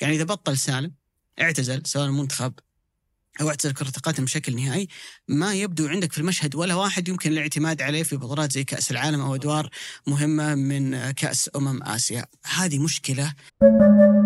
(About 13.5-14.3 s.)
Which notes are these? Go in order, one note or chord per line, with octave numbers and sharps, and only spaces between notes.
A3 C#5
G#3 D5
D5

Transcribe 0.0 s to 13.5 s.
يعني إذا بطل سالم اعتزل سواء المنتخب أو اعتزل كرة القدم بشكل نهائي ما يبدو عندك في المشهد ولا واحد يمكن الاعتماد عليه في بطولات زي كأس العالم أو أدوار مهمة من كأس أمم آسيا، هذه مشكلة